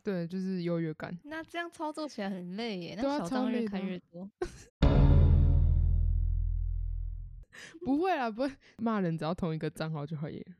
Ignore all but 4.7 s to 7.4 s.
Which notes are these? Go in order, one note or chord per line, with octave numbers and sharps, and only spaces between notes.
E1 C#2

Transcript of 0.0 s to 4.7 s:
对，就是优越感。那这样操作起来很累耶，那小账越开越多。